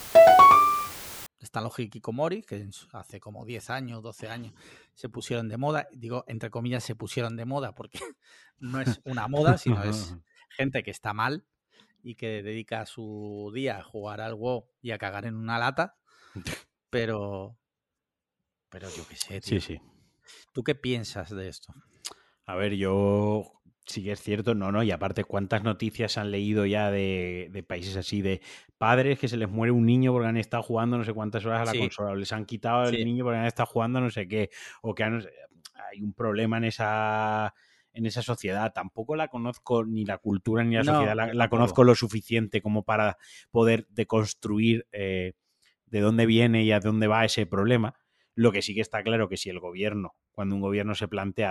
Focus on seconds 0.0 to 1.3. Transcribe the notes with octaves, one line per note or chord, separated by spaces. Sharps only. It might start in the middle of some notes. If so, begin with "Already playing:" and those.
E5
F#5
C#6
D6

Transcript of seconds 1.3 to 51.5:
están los hikikomori, que hace como 10 años, 12 años se pusieron de moda. Digo, entre comillas, se pusieron de moda porque no es una moda, sino es gente que está mal y que dedica su día a jugar al WoW y a cagar en una lata. Pero, pero yo qué sé, tío. Sí, sí. ¿Tú qué piensas de esto? A ver, yo sí que es cierto, no, no, y aparte, ¿cuántas noticias han leído ya de, de países así, de padres que se les muere un niño porque han estado jugando no sé cuántas horas a la Sí. consola, o les han quitado el Sí. niño porque han estado jugando no sé qué, o que han- hay un problema en esa en esa sociedad. Tampoco la conozco ni la cultura ni la No, sociedad, la, la conozco lo suficiente como para poder deconstruir eh, de dónde viene y a dónde va ese problema. Lo que sí que está claro que si el gobierno, cuando un gobierno se plantea